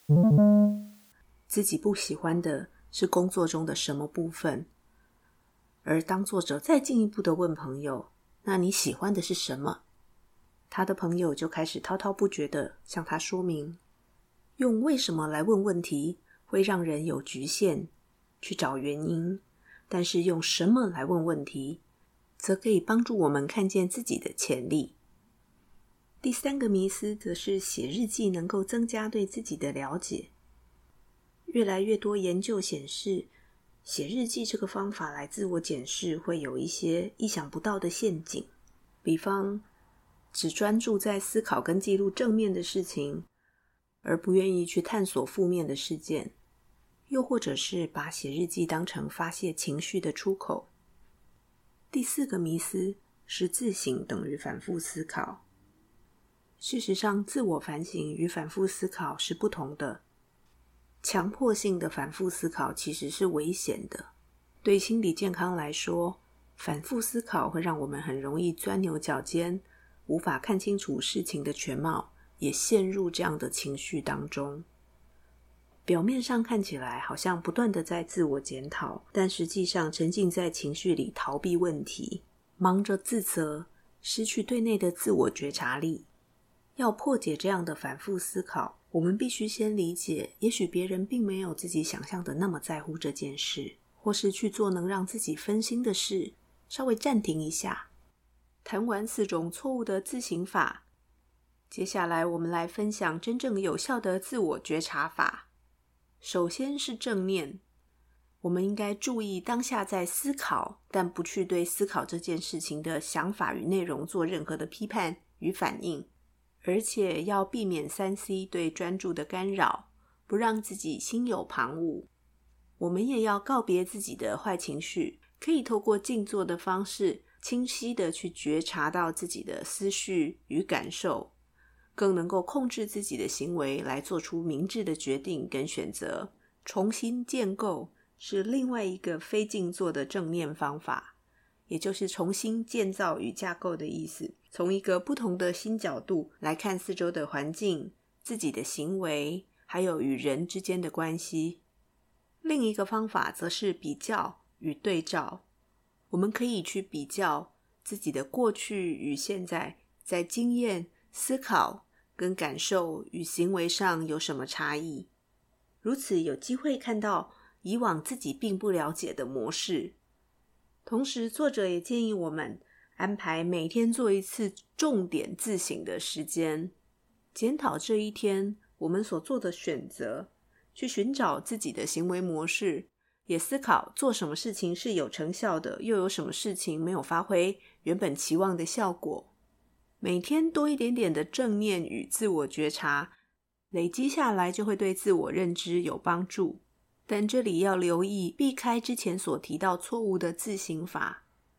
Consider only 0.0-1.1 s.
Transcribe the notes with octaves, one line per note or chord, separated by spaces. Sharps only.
D3
F3
A3
D3
G#3